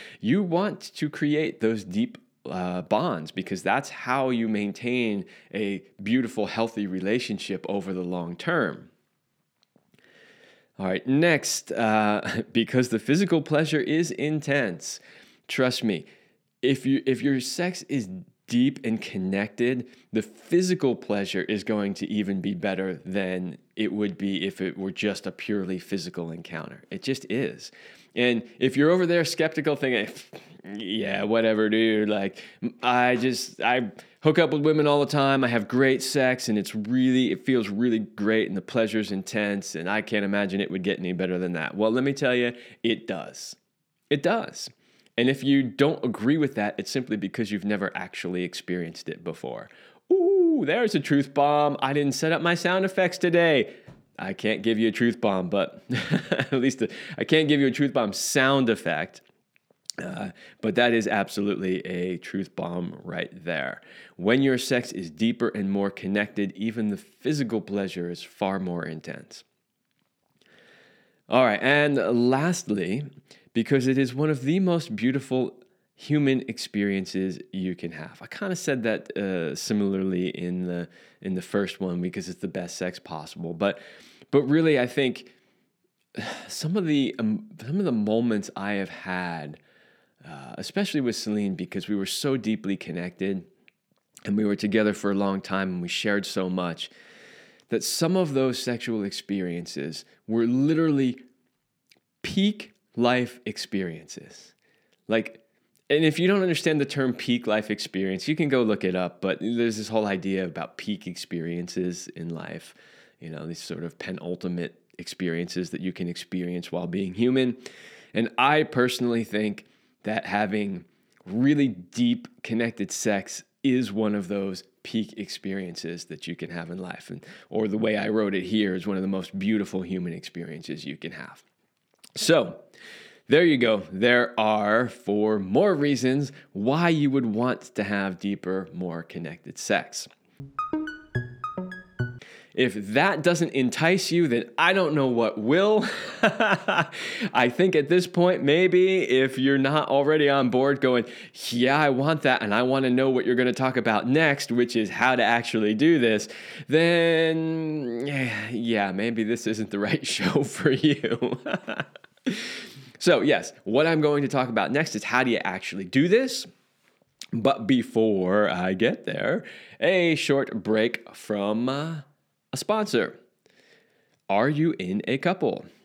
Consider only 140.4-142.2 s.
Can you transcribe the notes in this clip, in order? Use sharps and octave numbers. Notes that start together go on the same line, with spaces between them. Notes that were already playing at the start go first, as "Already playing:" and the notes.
Already playing: C#3
D#6
D#4
F#6
B2 G#6
D#6
F#3
G#6
B2 F#6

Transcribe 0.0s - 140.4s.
you want to create those deep uh, bonds because that's how you maintain a beautiful, healthy relationship over the long term. All right, next, uh, because the physical pleasure is intense, trust me, if you if your sex is deep and connected, the physical pleasure is going to even be better than it would be if it were just a purely physical encounter. It just is. And if you're over there skeptical, thinking, yeah, whatever, dude, like, I just, I hook up with women all the time. I have great sex and it's really, it feels really great and the pleasure's intense. And I can't imagine it would get any better than that. Well, let me tell you, it does. It does. And if you don't agree with that, it's simply because you've never actually experienced it before. Ooh, there's a truth bomb. I didn't set up my sound effects today. I can't give you a truth bomb, but at least I can't give you a truth bomb sound effect. Uh, but that is absolutely a truth bomb right there. When your sex is deeper and more connected, even the physical pleasure is far more intense. All right, and lastly, because it is one of the most beautiful human experiences you can have. I kind of said that uh, similarly in the in the first one because it's the best sex possible, but but really I think some of the um, some of the moments I have had, uh, especially with Celine, because we were so deeply connected and we were together for a long time and we shared so much that some of those sexual experiences were literally peak life experiences. Like, and if you don't understand the term peak life experience, you can go look it up. But there's this whole idea about peak experiences in life, you know, these sort of penultimate experiences that you can experience while being human. And I personally think that having really deep connected sex is one of those peak experiences that you can have in life and or the way I wrote it here is one of the most beautiful human experiences you can have. So, there you go. There are four more reasons why you would want to have deeper, more connected sex.